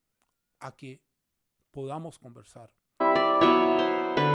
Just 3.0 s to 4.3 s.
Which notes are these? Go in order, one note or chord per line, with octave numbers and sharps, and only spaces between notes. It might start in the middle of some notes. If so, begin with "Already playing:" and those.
Already playing: G3 C4 E4 E5
D5
F#3 B3 E4 C#5
C5
D3 B4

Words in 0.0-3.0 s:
a que podamos conversar,